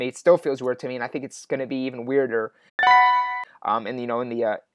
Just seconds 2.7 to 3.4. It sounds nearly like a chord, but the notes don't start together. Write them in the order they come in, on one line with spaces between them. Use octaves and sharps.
A6 F#5 B5 B6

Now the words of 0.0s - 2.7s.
me. It still feels weird to me, and I think it's going to be even weirder.